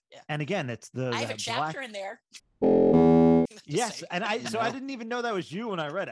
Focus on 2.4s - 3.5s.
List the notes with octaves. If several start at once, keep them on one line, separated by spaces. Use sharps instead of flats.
F1
E2